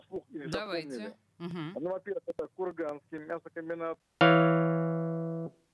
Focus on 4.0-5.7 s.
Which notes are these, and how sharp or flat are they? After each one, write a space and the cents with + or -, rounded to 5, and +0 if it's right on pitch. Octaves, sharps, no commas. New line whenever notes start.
E3 +0 C#5 +0 F5 +0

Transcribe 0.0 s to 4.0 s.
слух их Давайте. запомнили. Угу. Ну, во-первых, это Курганский мясокомбинат,